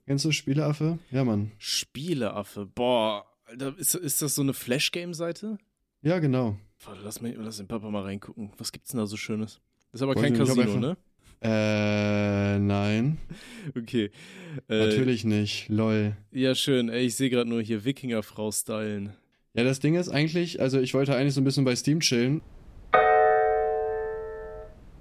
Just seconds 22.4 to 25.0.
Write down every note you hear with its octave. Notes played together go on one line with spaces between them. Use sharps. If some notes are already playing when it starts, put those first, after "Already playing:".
A4 C5 D#5 F#5 D#6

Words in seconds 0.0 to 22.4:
Kennst du Spieleaffe? Ja, Mann. Spieleaffe. Boah, ist, ist das so eine Flash-Game-Seite? Ja, genau. Lass, mich, lass den Papa mal reingucken. Was gibt's denn da so Schönes? Das ist aber kein Casino, ne? Äh, nein. Okay. Äh, Natürlich nicht. Lol. Ja, schön. Ey, ich sehe gerade nur hier Wikingerfrau stylen. Ja, das Ding ist eigentlich, also ich wollte eigentlich so ein bisschen bei Steam chillen